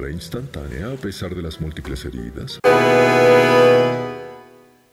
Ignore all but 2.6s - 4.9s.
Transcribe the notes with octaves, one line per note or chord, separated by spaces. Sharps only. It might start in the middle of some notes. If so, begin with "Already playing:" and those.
D#2 B2 B3 E4 G#4 B4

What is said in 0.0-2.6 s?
era instantánea a pesar de las múltiples heridas,